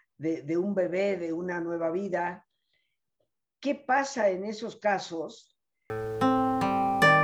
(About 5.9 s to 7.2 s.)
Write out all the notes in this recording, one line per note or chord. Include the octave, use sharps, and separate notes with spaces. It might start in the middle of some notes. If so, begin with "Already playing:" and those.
Already playing: A2
C4
G3
D#3 D5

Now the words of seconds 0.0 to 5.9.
de, de un bebé, de una nueva vida. ¿Qué pasa en esos casos?